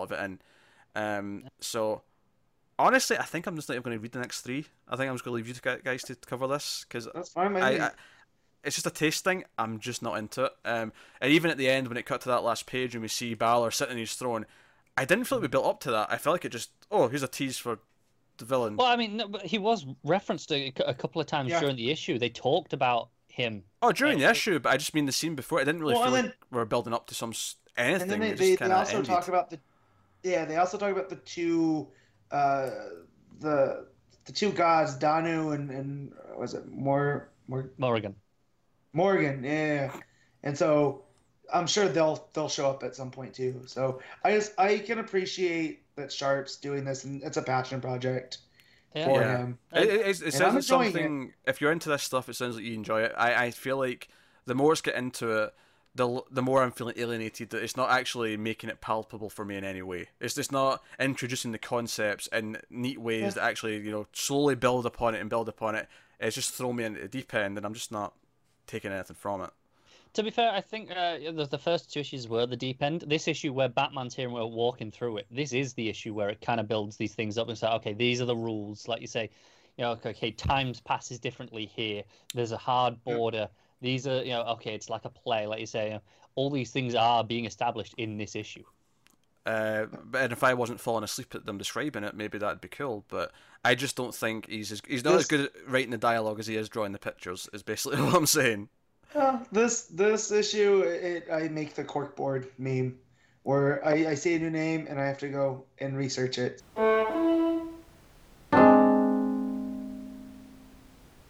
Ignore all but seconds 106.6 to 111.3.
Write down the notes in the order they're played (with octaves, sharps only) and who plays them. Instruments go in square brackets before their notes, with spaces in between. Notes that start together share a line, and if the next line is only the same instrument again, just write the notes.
[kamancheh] A3
E4
[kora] G#3 C4 D4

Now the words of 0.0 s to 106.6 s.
of it in. Um, so, honestly, I think I'm just not going to read the next three. I think I'm just going to leave you guys to cover this because that's fine. by I. I, it's just a taste thing. I'm just not into it. Um, and even at the end, when it cut to that last page and we see Balor sitting in his throne, I didn't feel like we built up to that. I felt like it just, oh, here's a tease for the villain. Well, I mean, no, but he was referenced a, a couple of times Yeah. during the issue. They talked about him. oh, during the issue, but I just mean the scene before. I didn't really Well, feel and like we were building up to some s- anything. and then they, it they, just they kind of also ended. talk about the yeah they also talk about the two uh, the the two gods Danu and and uh, was it more more Morrigan. Morgan yeah and so I'm sure they'll they'll show up at some point too so I just I can appreciate that Sharp's doing this and it's a passion project Yeah. for Yeah. him It, it, it, it sounds enjoying something. If you're into this stuff, it sounds like you enjoy it. I, I feel like the more it's get into it, the the more I'm feeling alienated. That it's not actually making it palpable for me in any way. It's just not introducing the concepts in neat ways Yeah. that actually you know slowly build upon it and build upon it. It's just thrown me into the deep end, and I'm just not taking anything from it. To be fair, I think uh, the, the first two issues were the deep end. This issue where Batman's here and we're walking through it, this is the issue where it kind of builds these things up and say, okay, these are the rules. Like you say, you know, okay, okay times passes differently here. There's a hard border. These are, you know, okay, it's like a play. Like you say, you know, all these things are being established in this issue. Uh, and if I wasn't falling asleep at them describing it, maybe that'd be cool. But I just don't think he's as, he's not as good at writing the dialogue as he is drawing the pictures. Is basically what I'm saying. Uh, this this issue, it, I make the corkboard meme, where I, I say a new name and I have to go and research it